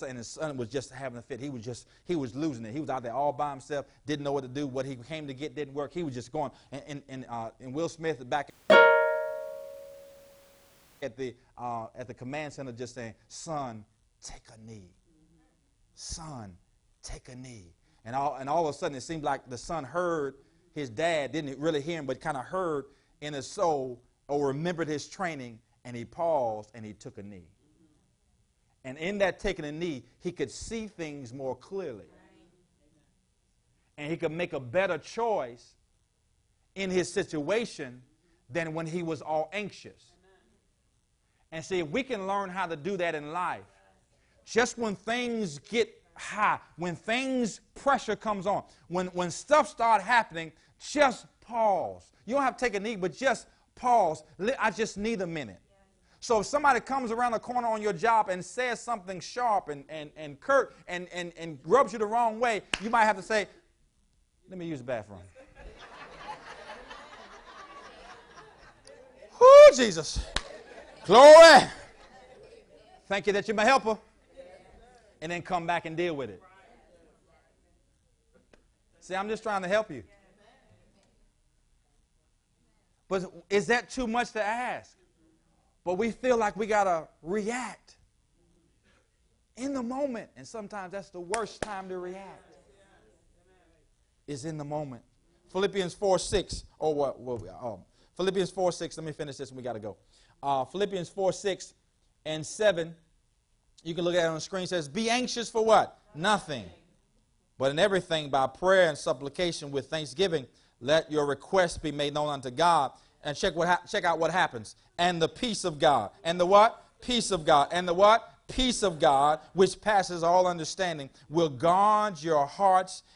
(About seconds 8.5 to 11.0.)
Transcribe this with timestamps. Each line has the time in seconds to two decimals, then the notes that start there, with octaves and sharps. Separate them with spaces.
8.70 A#4 C#5 D#5